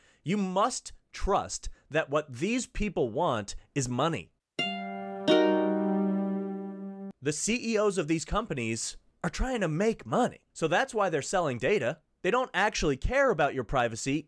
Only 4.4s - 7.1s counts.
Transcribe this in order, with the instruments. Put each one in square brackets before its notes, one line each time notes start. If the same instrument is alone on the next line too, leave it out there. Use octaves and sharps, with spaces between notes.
[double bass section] G3 [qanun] F5
[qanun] D#4 F#4 A#4